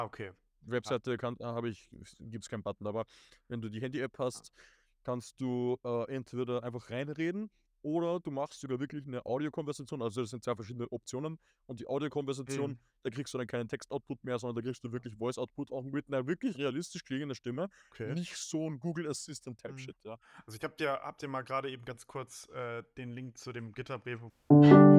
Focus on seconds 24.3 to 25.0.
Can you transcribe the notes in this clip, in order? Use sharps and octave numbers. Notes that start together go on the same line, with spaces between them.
D3
G3 D4